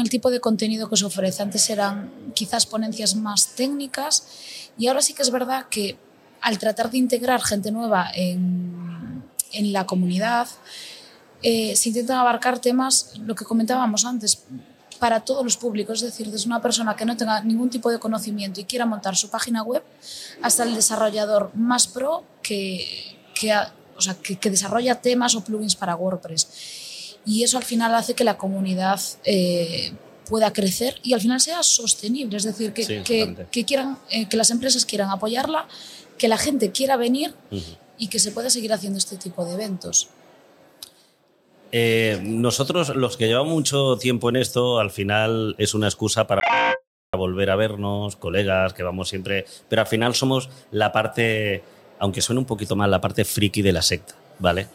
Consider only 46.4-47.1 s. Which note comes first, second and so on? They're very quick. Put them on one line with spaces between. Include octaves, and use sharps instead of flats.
F5 G#5 A#5 C5